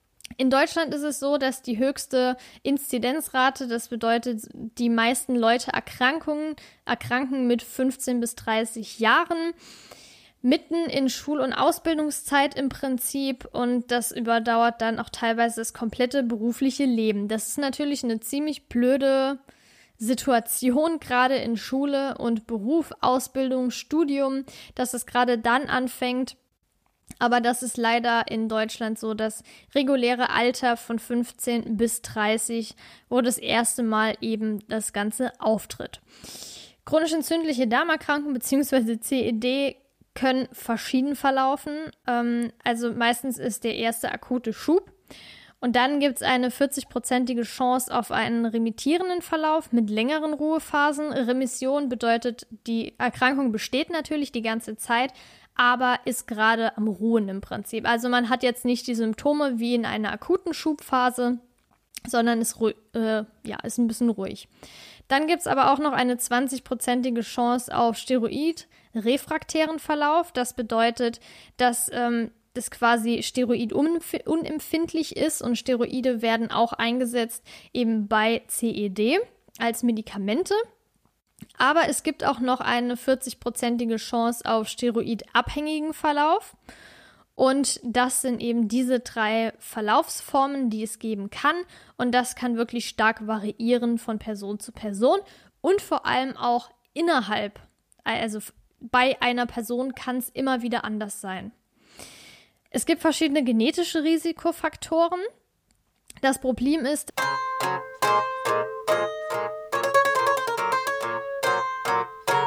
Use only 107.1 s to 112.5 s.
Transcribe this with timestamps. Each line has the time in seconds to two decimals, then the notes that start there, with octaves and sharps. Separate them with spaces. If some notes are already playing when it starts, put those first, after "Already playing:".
107.17 C#3 F#3 C5
107.60 C#3 F#3
108.02 F3 G#3 C5
108.07 A#2
108.45 A#2 F3 G#3
108.88 A#2 F3 G#3 D#5
109.30 A#2 F3 G#3
109.72 A#2 F#3 C#5
109.83 C#5
109.94 C#5
110.05 C#5
110.15 A#2 F#3 C5
110.27 C#5
110.37 C5
110.47 A#4
110.57 A#2 F#3 A#4
110.72 C5
110.87 C#5
111.01 A#2 F#3
111.43 A#2 F#3 C5
111.85 A#2 F#3
112.28 C#3 F#3 A#4